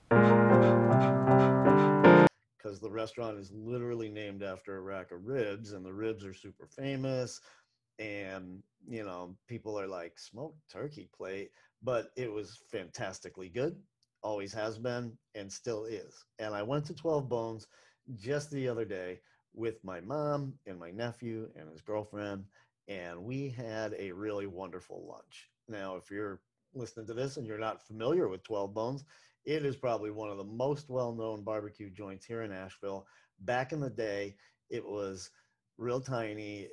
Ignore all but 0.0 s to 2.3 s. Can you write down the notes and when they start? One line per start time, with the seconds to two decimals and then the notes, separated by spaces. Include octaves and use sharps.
0.11 A#2 G#3 A#4
0.30 A#4
0.50 A#2 G3 C5
0.89 C3 G3
1.27 C3 G3
1.65 D3 G3
2.04 D3 F3 G#3 A#4